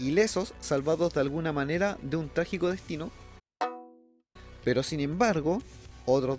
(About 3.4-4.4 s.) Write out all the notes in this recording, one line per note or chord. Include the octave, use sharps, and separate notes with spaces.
B3 E4 F#4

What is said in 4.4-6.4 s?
Pero sin embargo, otros